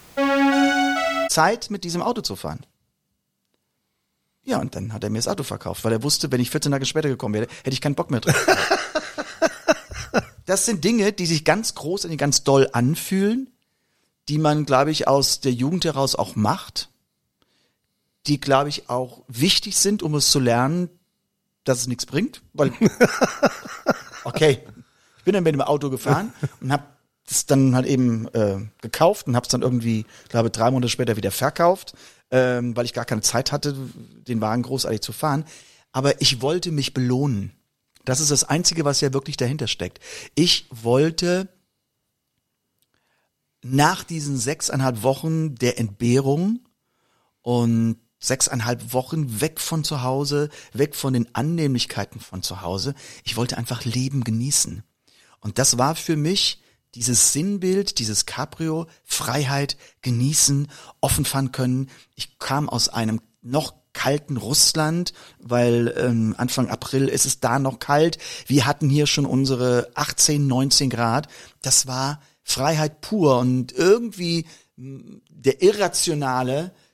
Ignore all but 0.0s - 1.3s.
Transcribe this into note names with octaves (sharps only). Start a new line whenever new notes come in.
C#4
F#5
E5